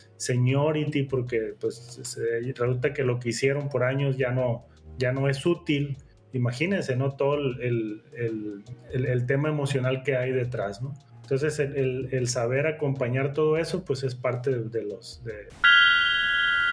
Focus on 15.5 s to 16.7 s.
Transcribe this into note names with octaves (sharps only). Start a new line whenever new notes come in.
F6 F#6 G#6 B6 F7 G7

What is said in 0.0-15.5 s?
seniority, porque pues resulta que lo que hicieron por años ya no, ya no es útil imagínense, ¿no? Todo el, tema emocional que hay detrás, ¿no? Entonces, el, saber acompañar todo eso, pues es parte de, los,